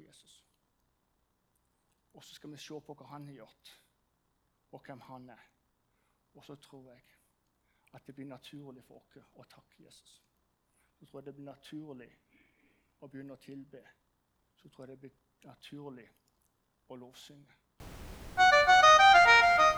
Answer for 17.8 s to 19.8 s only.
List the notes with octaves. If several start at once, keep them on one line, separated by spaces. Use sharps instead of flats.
F#5
D5
F#5
D#5
G5
F5
A#4
F5
D#5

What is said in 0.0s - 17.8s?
Jesus. Og så skal vi se på hva han har gjort, og hvem han er. Og så tror jeg at det blir naturlig for oss å takke Jesus. Så tror jeg det blir naturlig å begynner å tilbe. Så tror jeg det blir naturlig å lovsynge.